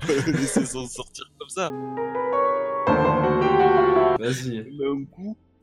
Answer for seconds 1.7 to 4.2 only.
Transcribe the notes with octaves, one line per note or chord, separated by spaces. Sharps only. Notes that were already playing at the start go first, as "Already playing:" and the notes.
Already playing: C3 G4 G#4 G#5
A#4 A#5
B4 B5
C#5 C#6
D#2 D3 F3 A3 D4 C5 C6
C5 C6
F#4 F#5
G4 G5
F#4 F#5
F4 F5
E4 E5